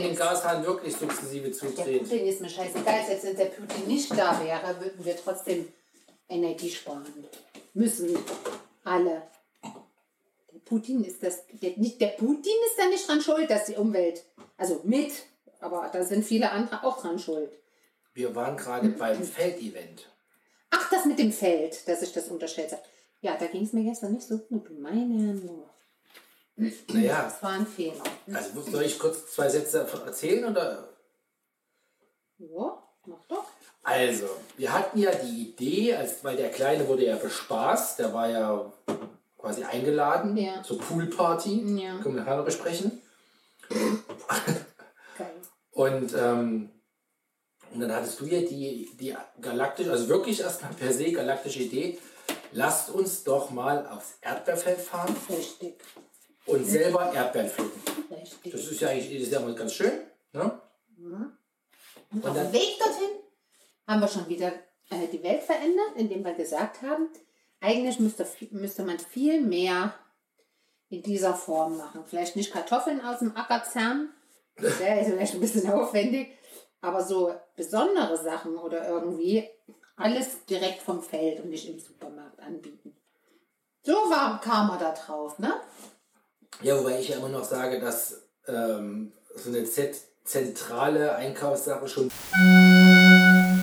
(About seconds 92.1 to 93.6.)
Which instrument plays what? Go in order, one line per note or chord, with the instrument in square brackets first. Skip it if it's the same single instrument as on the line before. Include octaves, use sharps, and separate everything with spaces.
[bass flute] F#3 [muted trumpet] F#5